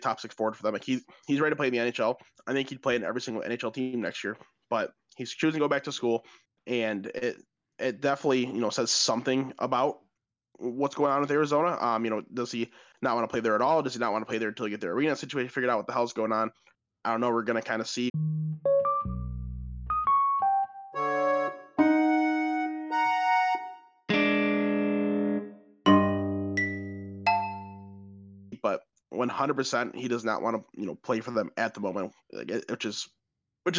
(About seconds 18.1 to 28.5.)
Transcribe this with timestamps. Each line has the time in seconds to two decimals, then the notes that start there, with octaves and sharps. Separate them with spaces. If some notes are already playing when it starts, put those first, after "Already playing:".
18.14 D#3
18.66 C#5
18.85 D6
19.05 B1
19.90 D#6
20.07 C#6
20.42 G5
20.95 D3 C#5
21.79 D#4 F#5
22.91 F#5 A#5
24.10 G#3 D4
25.86 G2 D#5 C6
26.57 B6
27.26 F5 A5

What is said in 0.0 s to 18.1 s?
top six forward for them. Like he's he's ready to play in the NHL. I think he'd play in every single NHL team next year. But he's choosing to go back to school, and it it definitely you know says something about what's going on with Arizona. Um, you know, does he not want to play there at all? Does he not want to play there until you get their arena situation figured out? What the hell's going on? I don't know. We're gonna kind of see,